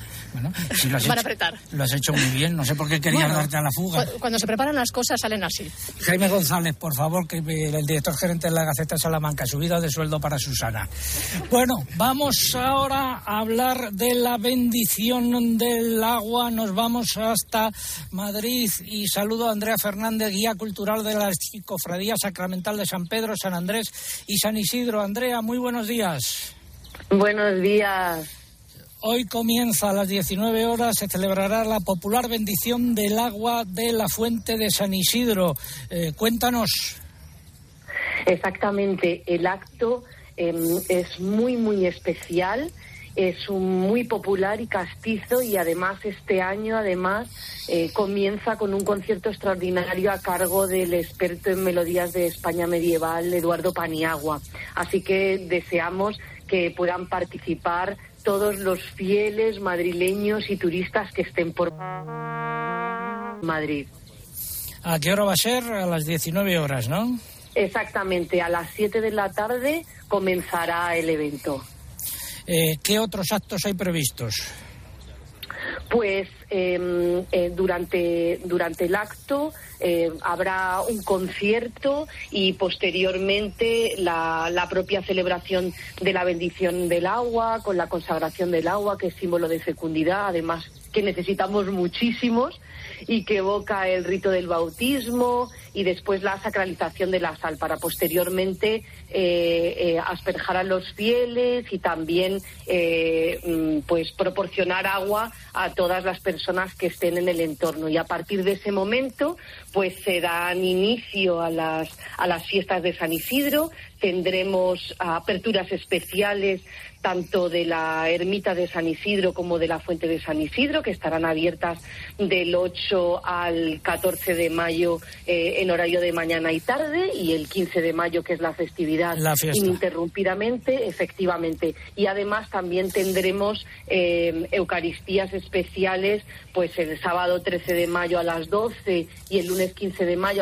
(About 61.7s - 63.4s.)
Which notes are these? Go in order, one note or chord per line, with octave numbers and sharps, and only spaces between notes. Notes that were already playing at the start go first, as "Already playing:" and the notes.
Already playing: D#3
F#3
A#3
F3
F#3
F#3
G#3